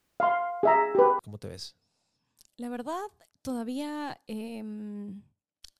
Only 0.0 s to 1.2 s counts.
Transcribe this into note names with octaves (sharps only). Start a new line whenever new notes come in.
F5 C6
G#4 E5 A#5
G4 B4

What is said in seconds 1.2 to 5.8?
¿Cómo te ves? La verdad, todavía em,